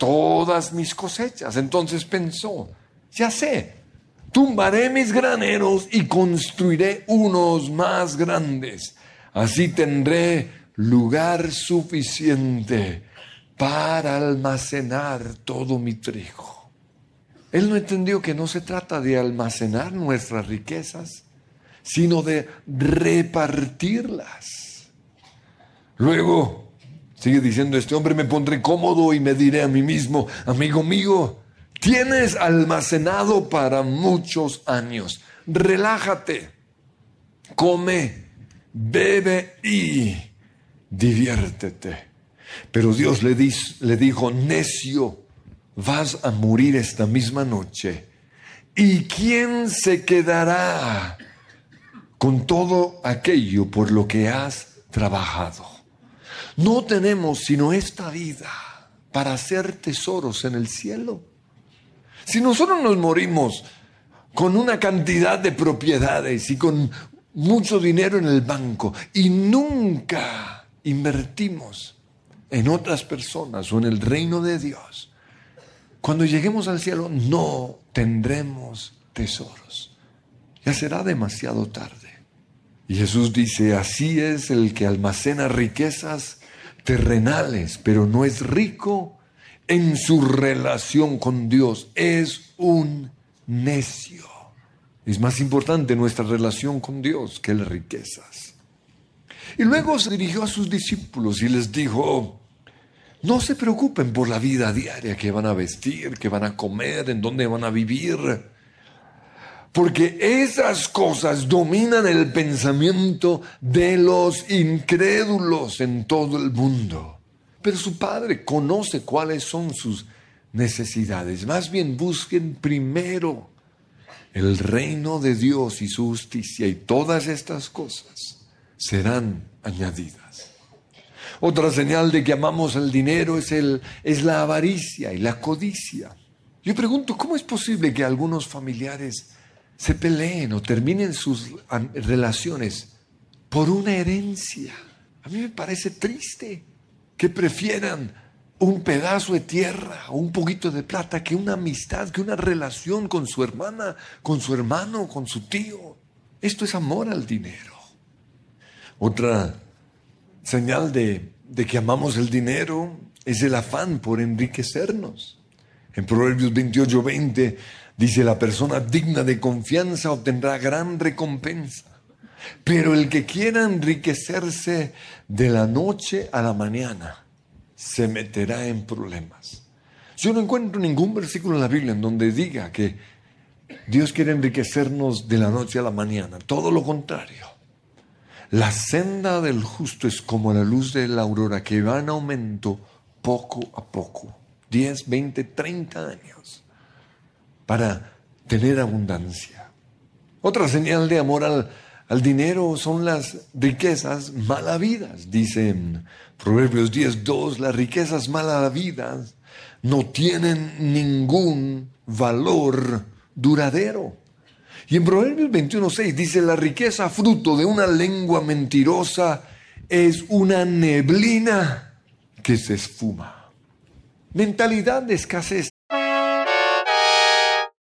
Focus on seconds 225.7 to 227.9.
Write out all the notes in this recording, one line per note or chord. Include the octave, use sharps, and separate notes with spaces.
C#4 E5
F4 F#4 A4 C#5 D5
G4 G#4 A#4 D#5 F#5 G#5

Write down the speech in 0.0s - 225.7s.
todas mis cosechas. Entonces pensó, ya sé, tumbaré mis graneros y construiré unos más grandes. Así tendré lugar suficiente para almacenar todo mi trigo. Él no entendió que no se trata de almacenar nuestras riquezas, sino de repartirlas. Luego, sigue diciendo este hombre, me pondré cómodo y me diré a mí mismo, amigo mío, tienes almacenado para muchos años. Relájate, come, bebe y diviértete. Pero Dios le, le dijo, necio, vas a morir esta misma noche. ¿Y quién se quedará con todo aquello por lo que has trabajado? No tenemos sino esta vida para hacer tesoros en el cielo. Si nosotros nos morimos con una cantidad de propiedades y con mucho dinero en el banco y nunca invertimos en otras personas o en el reino de Dios, cuando lleguemos al cielo no tendremos tesoros. Ya será demasiado tarde. Y Jesús dice, así es el que almacena riquezas terrenales, pero no es rico en su relación con Dios. Es un necio. Es más importante nuestra relación con Dios que las riquezas. Y luego se dirigió a sus discípulos y les dijo, no se preocupen por la vida diaria que van a vestir, que van a comer, en dónde van a vivir. Porque esas cosas dominan el pensamiento de los incrédulos en todo el mundo. Pero su Padre conoce cuáles son sus necesidades. Más bien busquen primero el reino de Dios y su justicia y todas estas cosas serán añadidas. Otra señal de que amamos el dinero es, el, es la avaricia y la codicia. Yo pregunto, ¿cómo es posible que algunos familiares se peleen o terminen sus relaciones por una herencia? A mí me parece triste que prefieran un pedazo de tierra un poquito de plata que una amistad, que una relación con su hermana, con su hermano, con su tío. Esto es amor al dinero. Otra señal de, de que amamos el dinero es el afán por enriquecernos. En Proverbios 28, 20 dice, la persona digna de confianza obtendrá gran recompensa. Pero el que quiera enriquecerse de la noche a la mañana se meterá en problemas. Yo no encuentro ningún versículo en la Biblia en donde diga que Dios quiere enriquecernos de la noche a la mañana. Todo lo contrario. La senda del justo es como la luz de la aurora que va en aumento poco a poco. 10, 20, 30 años para tener abundancia. Otra señal de amor al, al dinero son las riquezas malavidas. Dice en Proverbios 10.2, las riquezas malavidas no tienen ningún valor duradero. Y en Proverbios 21.6 dice, la riqueza fruto de una lengua mentirosa es una neblina que se esfuma. Mentalidad de escasez